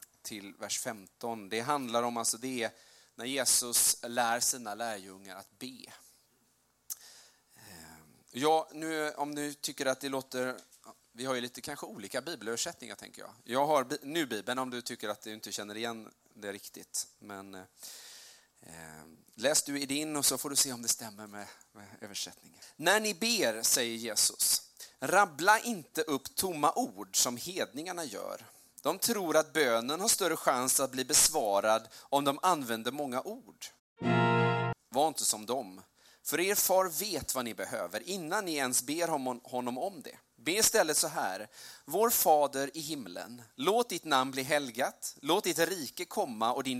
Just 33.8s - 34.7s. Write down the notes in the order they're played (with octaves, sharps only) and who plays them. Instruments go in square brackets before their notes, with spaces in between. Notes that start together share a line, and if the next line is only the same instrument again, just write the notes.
[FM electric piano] B2 F3 F#3 [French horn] A#3 [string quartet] F4 G#4 E5 [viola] A#4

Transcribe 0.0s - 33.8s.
till vers 15. Det handlar om, alltså det när Jesus lär sina lärjungar att be. Eh, ja, nu, om du tycker att det låter... Vi har ju lite kanske olika bibelöversättningar, tänker jag. Jag har nu Bibeln om du tycker att du inte känner igen det riktigt. Men eh, Ehm, läs du i din och så får du se om det stämmer med, med översättningen. När ni ber, säger Jesus, rabbla inte upp tomma ord som hedningarna gör. De tror att bönen har större chans att bli besvarad om de använder många ord.